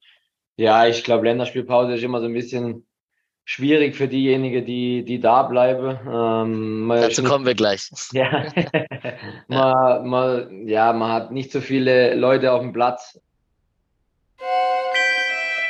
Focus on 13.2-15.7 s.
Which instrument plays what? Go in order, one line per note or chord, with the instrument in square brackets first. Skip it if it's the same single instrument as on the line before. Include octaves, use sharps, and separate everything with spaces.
[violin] C5 F#5
[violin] G6 [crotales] B6 D7 G7
[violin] E5